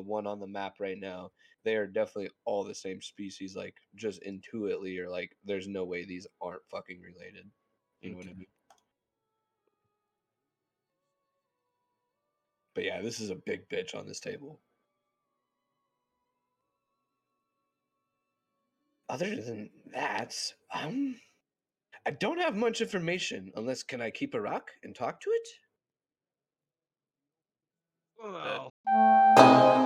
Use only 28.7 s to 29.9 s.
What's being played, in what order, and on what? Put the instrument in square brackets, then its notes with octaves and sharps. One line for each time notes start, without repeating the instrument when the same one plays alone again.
[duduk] A3 [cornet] G5
[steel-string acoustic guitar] C3 D#5 G#5 [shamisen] G#3 E4 [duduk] C4